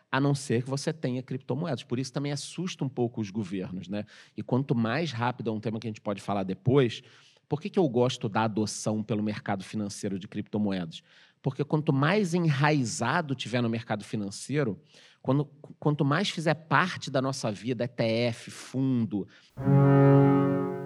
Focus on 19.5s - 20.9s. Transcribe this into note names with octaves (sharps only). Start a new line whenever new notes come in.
C#3 F#3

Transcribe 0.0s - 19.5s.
A não ser que você tenha criptomoedas. Por isso também assusta um pouco os governos, né? E quanto mais rápido é um tema que a gente pode falar depois, por que, que eu gosto da adoção pelo mercado financeiro de criptomoedas? Porque quanto mais enraizado tiver no mercado financeiro, quando, quanto mais fizer parte da nossa vida, ETF, fundo,